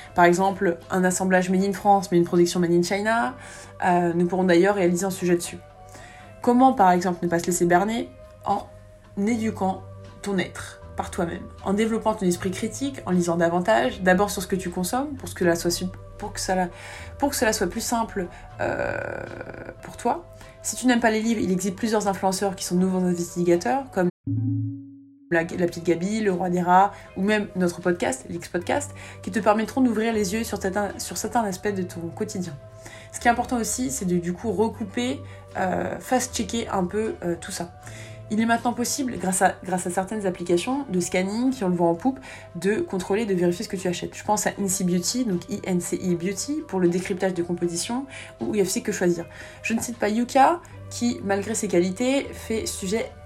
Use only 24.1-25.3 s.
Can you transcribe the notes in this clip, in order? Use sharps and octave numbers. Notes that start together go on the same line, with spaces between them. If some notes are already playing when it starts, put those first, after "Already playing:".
A2 C#4
C4
C#4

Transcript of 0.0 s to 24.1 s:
par exemple, un assemblage made in France mais une production made in China. Euh, nous pourrons d'ailleurs réaliser un sujet dessus. Comment par exemple ne pas se laisser berner? En éduquant ton être par toi-même, en développant ton esprit critique, en lisant davantage, d'abord sur ce que tu consommes, pour, que, cela, soit plus simple euh, pour toi. Si tu n'aimes pas les livres, il existe plusieurs influenceurs qui sont nouveaux investigateurs, comme